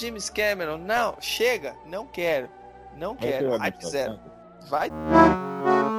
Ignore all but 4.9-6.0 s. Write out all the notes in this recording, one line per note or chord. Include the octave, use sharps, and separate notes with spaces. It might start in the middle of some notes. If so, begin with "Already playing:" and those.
Already playing: D#2
F#3 E4
C#3
A3 F#4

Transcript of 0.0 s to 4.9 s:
James Cameron. Não, chega. Não quero. Não Vai ter quero. Hype zero. adaptação? Vai